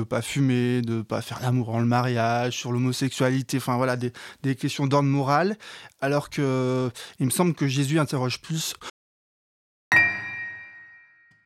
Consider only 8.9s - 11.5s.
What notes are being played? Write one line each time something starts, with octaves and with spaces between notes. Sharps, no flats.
A#6 D7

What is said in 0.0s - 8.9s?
pas fumer, de pas faire l'amour en le mariage, sur l'homosexualité, enfin voilà, des questions d'ordre moral. Alors que il me semble que Jésus interroge plus